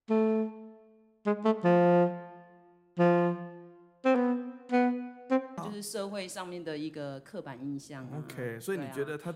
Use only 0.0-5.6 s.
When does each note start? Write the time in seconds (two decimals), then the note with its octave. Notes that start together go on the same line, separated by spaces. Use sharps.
0.10 A3
1.26 G#3
1.45 A3
1.64 F3
2.99 F3
4.05 C4
4.15 B3
4.72 B3
5.31 C4